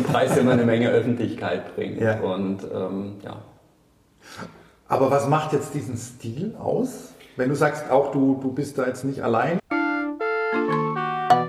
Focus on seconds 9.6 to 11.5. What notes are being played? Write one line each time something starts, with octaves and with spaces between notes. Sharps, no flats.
D4 E4 F5
A4 F5
A#3 D4 F4
D#3 A#3 C6 C#6
F#4 G4
B2 E3 B4 D5 F#5 B5